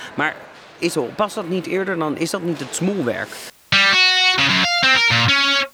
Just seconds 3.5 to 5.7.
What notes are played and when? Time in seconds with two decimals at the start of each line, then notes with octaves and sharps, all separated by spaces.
3.73 G3
3.92 F#4
4.39 C#3
4.50 F#2
4.65 F5
4.84 C4
4.96 A#4
5.11 A#2
5.29 C#4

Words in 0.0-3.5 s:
Maar is past dat niet eerder dan... Is dat niet het smoelwerk?